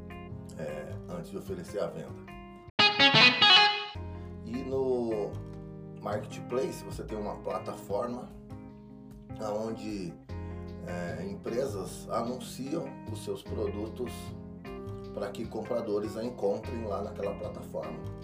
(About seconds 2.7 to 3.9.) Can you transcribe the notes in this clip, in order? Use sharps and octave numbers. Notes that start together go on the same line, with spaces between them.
G#4
C#4
A3
B3
G#4
F#4
G#4